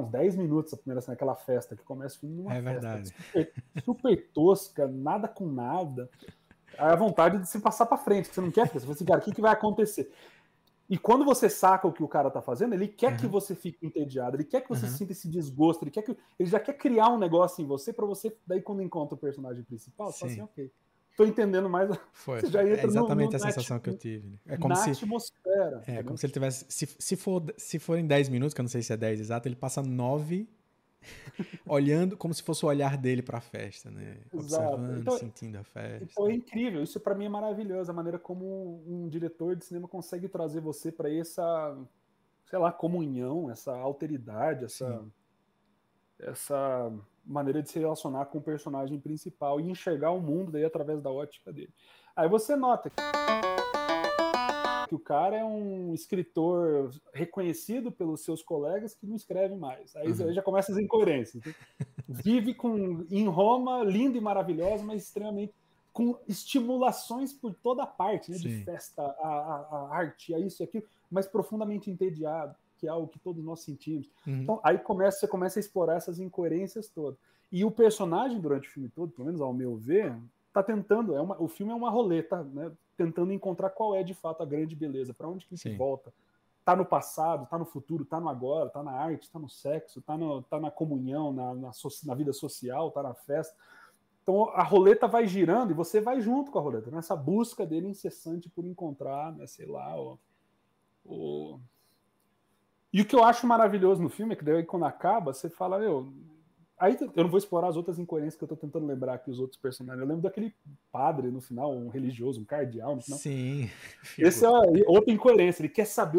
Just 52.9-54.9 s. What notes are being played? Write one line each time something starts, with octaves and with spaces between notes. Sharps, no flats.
D4
D4
A3
F#3
B4
D4
E3
D5
E4
B3
D4
B3